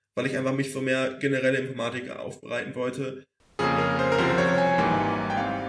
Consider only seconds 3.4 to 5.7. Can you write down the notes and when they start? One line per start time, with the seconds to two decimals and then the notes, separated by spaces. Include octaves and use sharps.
3.59 F2 C#3 F3 A#3 C#4 G#4
3.78 A#4
3.99 C5
4.12 A#4
4.18 C2 C3 F3 C5
4.38 C#5
4.58 G#5
4.78 G#1 G#2 E3 G3 A#3 G#5
5.30 G5
5.37 G#2 G3 C4 F5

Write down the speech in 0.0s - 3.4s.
weil ich einfach mich so mehr generelle Informatik aufbereiten wollte.